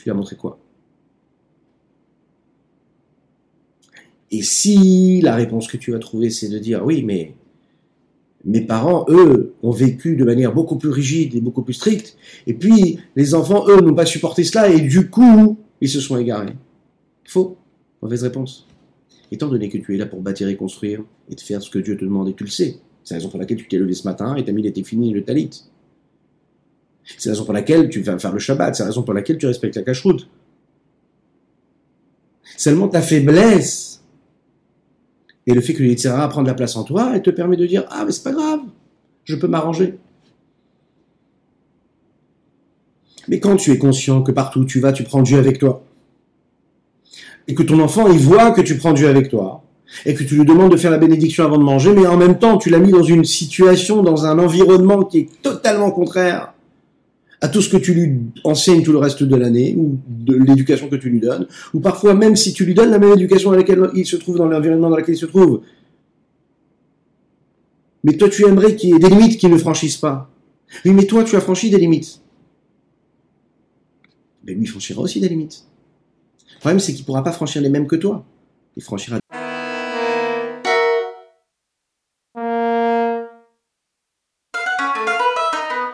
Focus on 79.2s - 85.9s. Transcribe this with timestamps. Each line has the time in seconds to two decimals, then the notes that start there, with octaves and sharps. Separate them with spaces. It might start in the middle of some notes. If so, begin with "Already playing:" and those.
79.32 D#3 B3 E4
79.86 A#3
80.65 F#4 A#4 E5
82.37 A#3
84.54 F5
84.66 F#5
84.79 C#4
84.95 A3
85.07 F5
85.19 B4
85.36 E5
85.53 D#4
85.70 B3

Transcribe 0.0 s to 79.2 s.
tu lui as montré quoi? Et si la réponse que tu vas trouver, c'est de dire, oui, mais mes parents, eux, ont vécu de manière beaucoup plus rigide et beaucoup plus stricte, et puis les enfants, eux, n'ont pas supporté cela, et du coup, ils se sont égarés. Faux. Mauvaise réponse. Étant donné que tu es là pour bâtir et construire, et de faire ce que Dieu te demande, et tu le sais, c'est la raison pour laquelle tu t'es levé ce matin et t'as mis les fini le talit. C'est la raison pour laquelle tu vas faire le Shabbat. C'est la raison pour laquelle tu respectes la cacheroute. Seulement ta faiblesse et le fait que l'Yitzhara prend de la place en toi, elle te permet de dire Ah, mais c'est pas grave, je peux m'arranger. Mais quand tu es conscient que partout où tu vas, tu prends Dieu avec toi, et que ton enfant, il voit que tu prends Dieu avec toi, et que tu lui demandes de faire la bénédiction avant de manger, mais en même temps, tu l'as mis dans une situation, dans un environnement qui est totalement contraire à tout ce que tu lui enseignes tout le reste de l'année, ou de l'éducation que tu lui donnes, ou parfois même si tu lui donnes la même éducation dans laquelle il se trouve, dans l'environnement dans lequel il se trouve. Mais toi, tu aimerais qu'il y ait des limites qu'il ne franchisse pas. Oui, mais toi, tu as franchi des limites. Mais lui, il franchira aussi des limites. Le problème, c'est qu'il ne pourra pas franchir les mêmes que toi il franchira